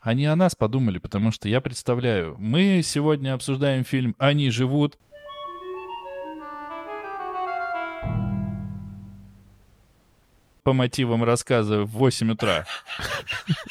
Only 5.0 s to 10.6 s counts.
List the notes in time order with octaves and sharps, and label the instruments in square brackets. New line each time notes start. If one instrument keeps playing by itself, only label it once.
[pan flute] D5
C#6
F4
F#4
A5
A#5
C#5
D#4
[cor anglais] D4
E4
G#4
G4
F#4
F#4
F5
F5
E4
[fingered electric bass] G1 A#2 D#3 G3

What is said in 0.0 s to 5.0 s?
Да, они о нас подумали, потому что я представляю, мы сегодня обсуждаем фильм «Они живут»